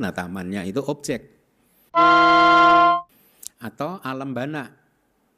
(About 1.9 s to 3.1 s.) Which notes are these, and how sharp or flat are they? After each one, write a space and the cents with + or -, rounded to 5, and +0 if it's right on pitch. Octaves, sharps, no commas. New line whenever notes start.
E3 -10 F5 -15 C6 +0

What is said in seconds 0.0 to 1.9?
Nah tamannya itu objek